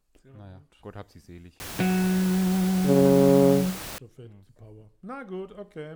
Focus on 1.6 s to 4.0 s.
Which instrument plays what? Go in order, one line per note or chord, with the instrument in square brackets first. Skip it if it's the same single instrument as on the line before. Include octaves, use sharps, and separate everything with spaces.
[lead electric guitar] F#3
[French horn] C#3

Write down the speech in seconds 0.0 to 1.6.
Naja, Gott hab sie selig.